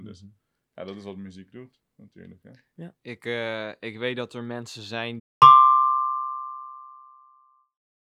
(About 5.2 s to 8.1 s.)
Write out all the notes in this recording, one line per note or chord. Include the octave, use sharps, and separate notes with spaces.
C6 D6